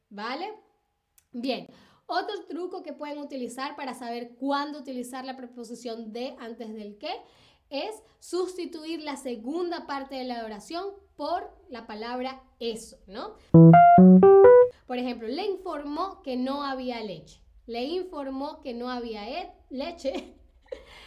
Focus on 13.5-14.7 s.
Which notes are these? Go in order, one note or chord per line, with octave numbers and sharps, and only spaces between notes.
E3
F5
F#3
G4
B4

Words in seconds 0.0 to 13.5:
¿Vale? Bien, otro truco que pueden utilizar para saber cuándo utilizar la preposición de antes del que es sustituir la segunda parte de la oración por la palabra eso, ¿no?